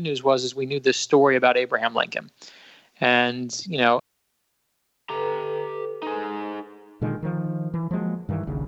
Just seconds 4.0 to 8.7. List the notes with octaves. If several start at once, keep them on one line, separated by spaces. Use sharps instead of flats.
G4 A4 B4 A#5
D#4 G#4
A#2 D3 D#3 G#3
D#3 F3
E3
F3 F#3 G#3 A#3
G2 D#3 E3
D#1 A#1 D#2 C#3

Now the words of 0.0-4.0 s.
news was is we knew this story about abraham lincoln. And you know